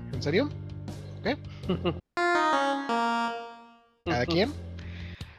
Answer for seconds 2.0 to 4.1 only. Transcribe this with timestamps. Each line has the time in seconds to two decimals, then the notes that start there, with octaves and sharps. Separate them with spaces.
2.17 F4
2.35 D#4
2.53 C#4
2.89 A#3